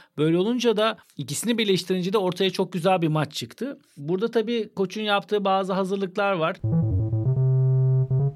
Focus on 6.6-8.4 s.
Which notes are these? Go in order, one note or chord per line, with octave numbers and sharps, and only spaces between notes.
A2
E3
A2
F#2
A2
A2
C3
C3
C3
C#3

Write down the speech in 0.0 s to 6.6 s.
Böyle olunca da ikisini birleştirince de ortaya çok güzel bir maç çıktı. Burada tabii koçun yaptığı bazı hazırlıklar var.